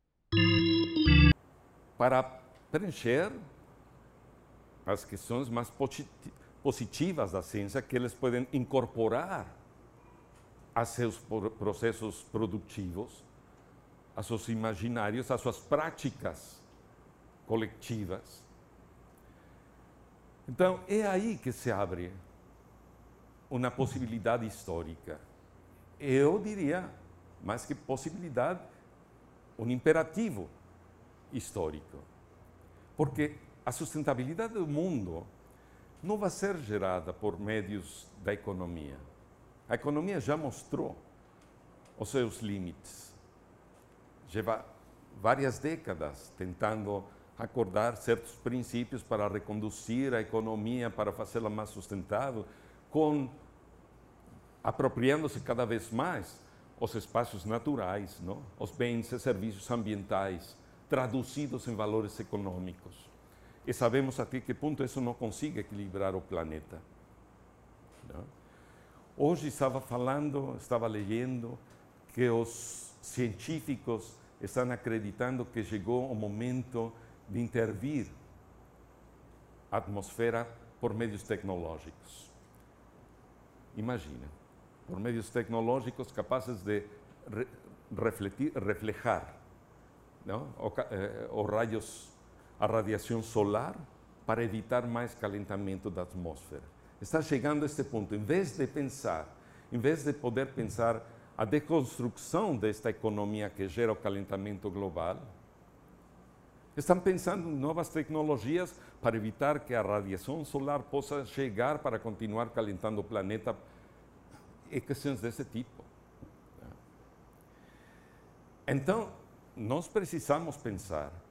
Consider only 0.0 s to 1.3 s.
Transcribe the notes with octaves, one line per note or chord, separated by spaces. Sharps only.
G#2 F3 E4
D#4
D2 C#3 E3 D4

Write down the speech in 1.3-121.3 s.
para preencher as questões mais positivas da ciência que eles podem incorporar a seus processos produtivos, a seus imaginários, a suas práticas coletivas. Então, é aí que se abre uma possibilidade histórica. Eu diria, mais que possibilidade, um imperativo histórico. Porque a sustentabilidade do mundo não vai ser gerada por meios da economia. A economia já mostrou os seus limites. Leva várias décadas tentando acordar certos princípios para reconduzir a economia, para fazê-la mais sustentável, com apropriando-se cada vez mais os espaços naturais, não? os bens e serviços ambientais, traduzidos em valores econômicos. E sabemos até que ponto isso não consegue equilibrar o planeta. Não? Hoje estava falando, estava lendo que os científicos estão acreditando que chegou o momento de intervir a atmosfera por meios tecnológicos. Imagina, por meios tecnológicos capazes de reflejar? Eh, os raios, a radiação solar para evitar mais calentamento da atmosfera. Está chegando a este ponto. Em vez de pensar, em vez de poder pensar a deconstrução desta economia que gera o calentamento global, Estão pensando em novas tecnologias para evitar que a radiação solar possa chegar para continuar calentando o planeta questões desse tipo. Então, nós precisamos pensar